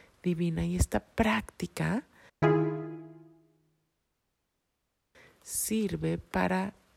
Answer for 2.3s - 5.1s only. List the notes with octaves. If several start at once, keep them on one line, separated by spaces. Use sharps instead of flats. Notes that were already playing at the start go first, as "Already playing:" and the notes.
D#3 E4 F4 G#4